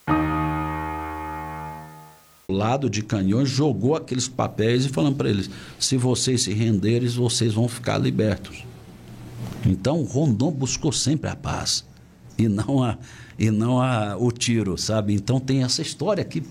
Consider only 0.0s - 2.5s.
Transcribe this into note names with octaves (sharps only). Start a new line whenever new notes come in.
D#2 D#4 D#6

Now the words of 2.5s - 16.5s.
lado de canhões, jogou aqueles papéis e falando para eles: se vocês se renderem, vocês vão ficar libertos. Então Rondon buscou sempre a paz e não a e não a, o tiro, sabe? Então tem essa história aqui